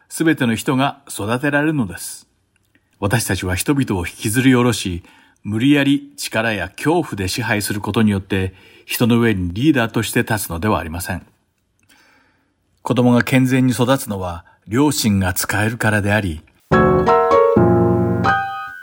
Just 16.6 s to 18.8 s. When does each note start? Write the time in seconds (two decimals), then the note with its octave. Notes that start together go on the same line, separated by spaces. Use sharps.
16.71 F1 D2 F#4 C5 E6 G#6
17.06 A#4 E5 F#5 A#5 C6 E6
17.31 A4 A#4 C#5 C#6
17.56 F#2 A#2 F3
18.24 G5 D#6 F#6 G6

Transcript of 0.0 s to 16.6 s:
すべての人が育てられるのです。私たちは人々を引きずり下ろし、無理やり力や恐怖で支配することによって、人の上にリーダーとして立つのではありません。子供が健全に育つのは、両親が使えるからであり、